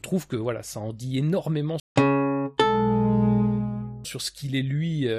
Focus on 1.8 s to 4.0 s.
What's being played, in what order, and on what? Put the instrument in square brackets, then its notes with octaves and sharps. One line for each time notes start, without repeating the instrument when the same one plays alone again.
[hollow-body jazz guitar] C#3
[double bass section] B1 G#3 [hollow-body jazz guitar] A4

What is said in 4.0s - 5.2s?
sur ce qu'il est lui euh,